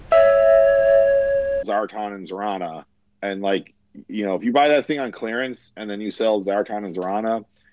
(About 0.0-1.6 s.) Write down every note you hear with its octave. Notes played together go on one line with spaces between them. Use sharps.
C#5 E5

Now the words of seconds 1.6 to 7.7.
Zartan and Zarana, and like you know, if you buy that thing on clearance and then you sell Zartan and Zarana,